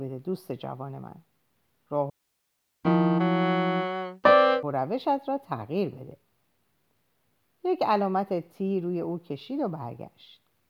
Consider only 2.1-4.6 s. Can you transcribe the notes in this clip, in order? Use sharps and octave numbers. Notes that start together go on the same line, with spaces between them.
D#3 F3 E4
F#3
C4 B4 D5 E5